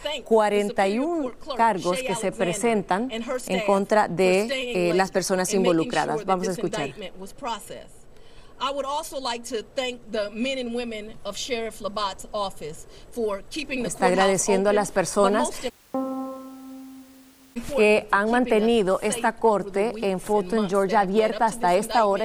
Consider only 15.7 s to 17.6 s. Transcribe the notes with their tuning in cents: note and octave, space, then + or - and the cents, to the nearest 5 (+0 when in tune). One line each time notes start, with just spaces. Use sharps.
C4 +15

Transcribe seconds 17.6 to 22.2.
que han mantenido esta corte en Fulton, Georgia, abierta hasta esta hora.